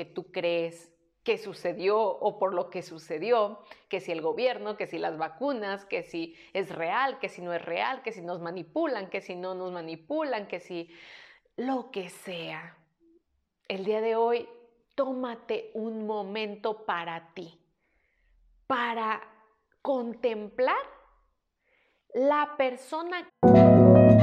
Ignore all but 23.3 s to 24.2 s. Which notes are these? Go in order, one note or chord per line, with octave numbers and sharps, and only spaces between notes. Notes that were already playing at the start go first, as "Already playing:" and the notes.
A2 F#3 B3 F#5
E5
D#5
A2 F#3 B3 D#5
C#5
D#5
A2